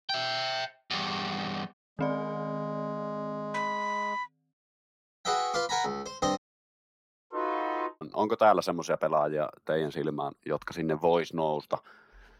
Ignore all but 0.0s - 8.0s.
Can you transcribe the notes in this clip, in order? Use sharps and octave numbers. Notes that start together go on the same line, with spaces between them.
E5 G5
E2 G2
D#3 G#3 C4 D5
B5
F#4 G#4 B4 D#5 E5 G5
F4 B4 F5 C6 D6
A#4 F#5 G#5 A#5 B5
C#2
C5
G2 C4 C5 D#5 C6 D#6
D#4 F4 F#4 A4 B4 C6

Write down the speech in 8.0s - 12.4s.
Onko täällä semmoisia pelaajia teidän silmään, jotka sinne vois nousta?